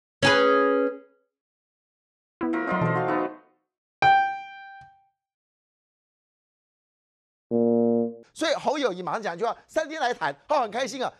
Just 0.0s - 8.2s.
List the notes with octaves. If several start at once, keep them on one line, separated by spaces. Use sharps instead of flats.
C#4 G#4 B4
B3 E4
F3 A3 A#4
F#3 C4 D#4 F4 A#4 D5 C6
B2 E3 F#3 A4 C5
F#4 F5
A3 B3 D#4
G5
A#2